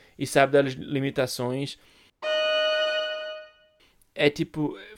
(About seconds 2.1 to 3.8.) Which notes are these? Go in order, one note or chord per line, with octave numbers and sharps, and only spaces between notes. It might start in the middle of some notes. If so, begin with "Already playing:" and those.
D#5 F#6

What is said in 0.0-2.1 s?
e sabe das limitações.